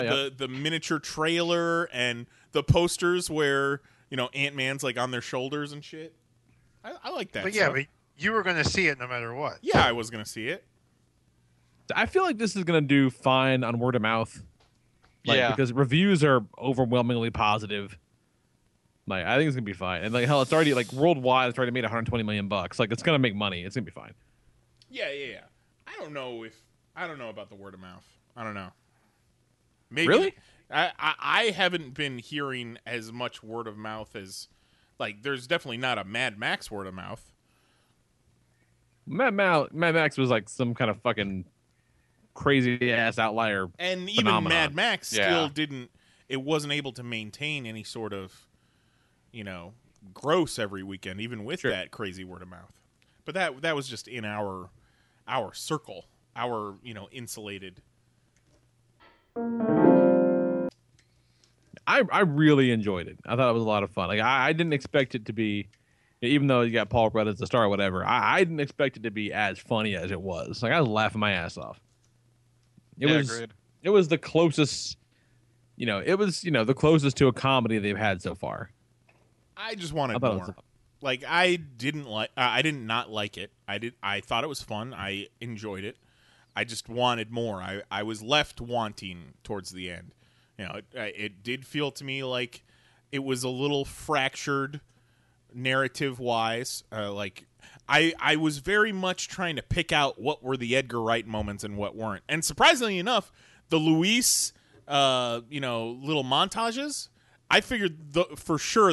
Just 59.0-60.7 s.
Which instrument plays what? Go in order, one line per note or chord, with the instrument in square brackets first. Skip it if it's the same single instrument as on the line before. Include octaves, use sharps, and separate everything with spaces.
[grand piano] A#3
A3
D#3
F3
[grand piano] G3 [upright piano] C4 F4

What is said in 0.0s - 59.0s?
yeah. the the miniature trailer and the posters where you know Ant Man's like on their shoulders and shit. I, I like that. But yeah, stuff. but you were going to see it no matter what. Yeah, I was gonna see it. I feel like this is gonna do fine on word of mouth. Like, Yeah. because reviews are overwhelmingly positive. Like I think it's gonna be fine, and like hell, it's already like worldwide. It's already made 120 million bucks. Like it's gonna make money. It's gonna be fine. Yeah, yeah, yeah. I don't know if I don't know about the word of mouth. I don't know. Maybe Really? I, I I haven't been hearing as much word of mouth as like. There's definitely not a Mad Max word of mouth. Mad, Mad Max was like some kind of fucking crazy ass outlier. and even phenomenon. Mad Max still didn't. It wasn't able to maintain any sort of, you know, gross every weekend, even with that crazy word of mouth. But that that was just in our our circle, our you know insulated.